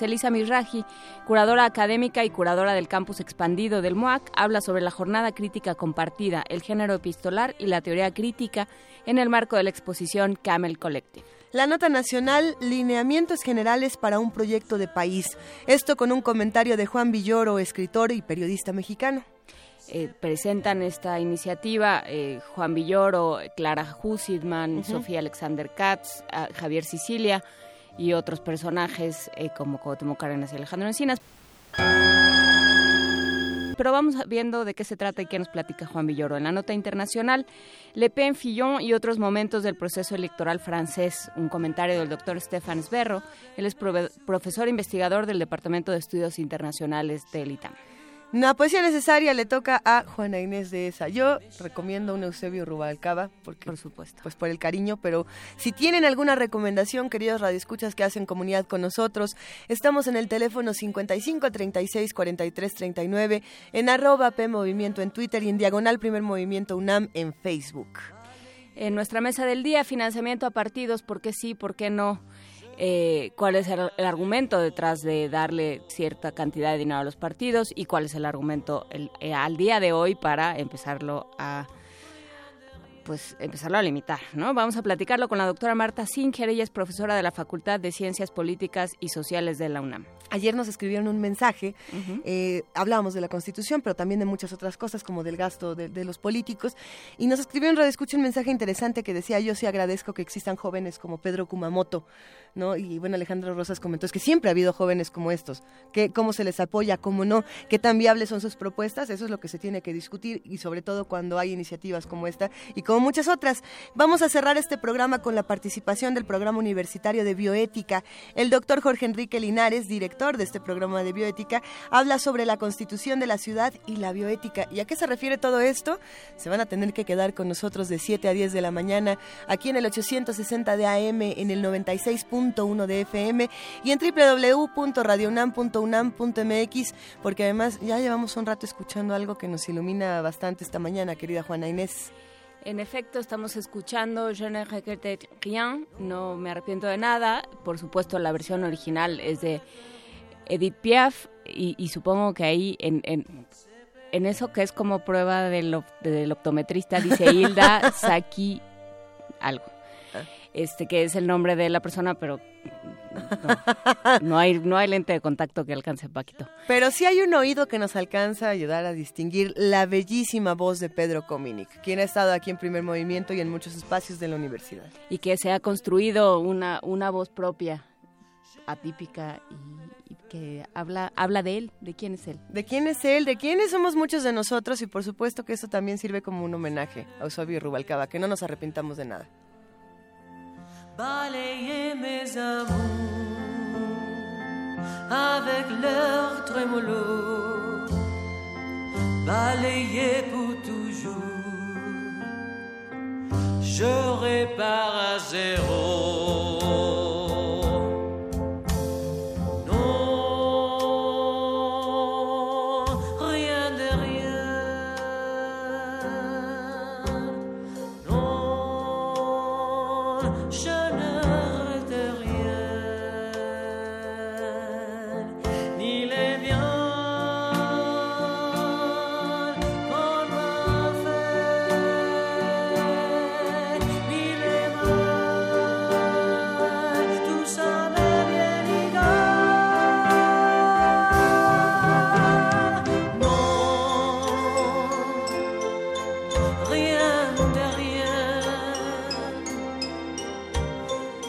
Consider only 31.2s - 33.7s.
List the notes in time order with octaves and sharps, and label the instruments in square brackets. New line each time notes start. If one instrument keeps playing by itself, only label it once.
[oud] F2 F#3 [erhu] G#6